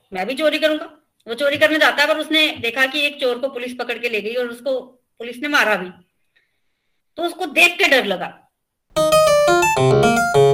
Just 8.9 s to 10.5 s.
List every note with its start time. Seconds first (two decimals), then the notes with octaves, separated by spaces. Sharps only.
8.97 D#4
9.12 D#5
9.27 D5
9.48 F4
9.62 A5
9.77 C3
9.91 C#2
10.03 A#3
10.17 F5
10.35 C#3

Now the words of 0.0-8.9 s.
मैं भी चोरी करूँगा। वो चोरी करने जाता है पर उसने देखा कि एक चोर को पुलिस पकड़ के ले गई और उसको पुलिस ने मारा भी। तो उसको देख के डर लगा।